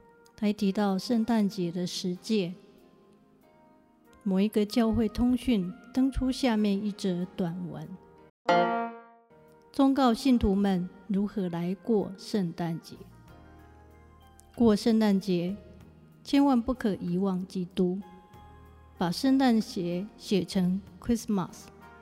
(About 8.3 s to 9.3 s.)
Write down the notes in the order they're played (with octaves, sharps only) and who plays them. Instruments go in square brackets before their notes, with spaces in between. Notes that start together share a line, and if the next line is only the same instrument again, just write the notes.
[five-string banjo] F3 [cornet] A#3